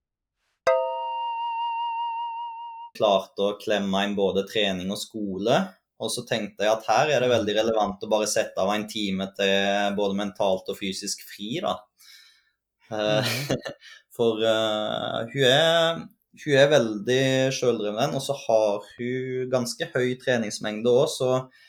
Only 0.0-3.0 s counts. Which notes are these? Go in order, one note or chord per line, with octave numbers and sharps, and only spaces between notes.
C5 E5 A#5 D#6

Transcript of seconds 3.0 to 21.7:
klarte å klemme inn både trening og skole. Og så tenkte jeg at her er det veldig relevant å bare sette av en time til både mentalt og fysisk fri, da. Mm. For uh, hun, er, hun er veldig sjøldreven, og så har hun ganske høy treningsmengde òg, så